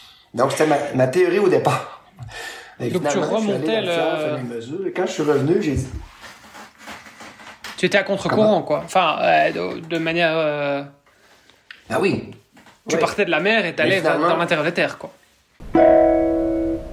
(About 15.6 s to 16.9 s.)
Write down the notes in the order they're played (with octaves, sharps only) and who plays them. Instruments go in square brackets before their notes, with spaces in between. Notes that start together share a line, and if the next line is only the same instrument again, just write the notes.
[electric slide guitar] E4 B4 C#5 [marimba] D#5 E5 F#5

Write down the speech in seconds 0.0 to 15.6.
Donc, c'était ma, théorie au départ. Et Donc, tu remontais le. Et quand je suis revenu, j'ai dit, Tu étais à contre-courant, quoi. Enfin, euh, de, de manière. euh, ah oui. Tu Ouais. partais de la mer et t'allais dans l'intérieur des terres, quoi.